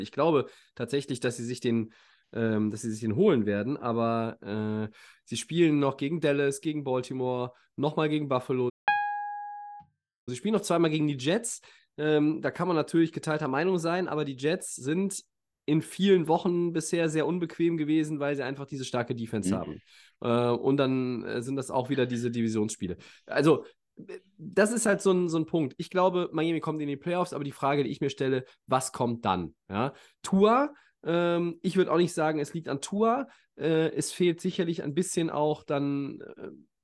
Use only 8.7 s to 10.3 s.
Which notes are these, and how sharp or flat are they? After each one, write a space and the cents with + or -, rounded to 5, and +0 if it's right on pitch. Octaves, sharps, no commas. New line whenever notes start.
G#5 -15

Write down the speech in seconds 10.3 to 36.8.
Sie spielen noch zweimal gegen die Jets. Ähm, da kann man natürlich geteilter Meinung sein, aber die Jets sind in vielen Wochen bisher sehr unbequem gewesen, weil sie einfach diese starke Defense Mhm. haben. Äh, und dann äh, sind das auch wieder diese Divisionsspiele. Also, das ist halt so ein, so ein Punkt. Ich glaube, Miami kommt in die Playoffs, aber die Frage, die ich mir stelle, was kommt dann? Ja? Tour, ähm, ich würde auch nicht sagen, es liegt an Tour. Äh, es fehlt sicherlich ein bisschen auch dann, äh,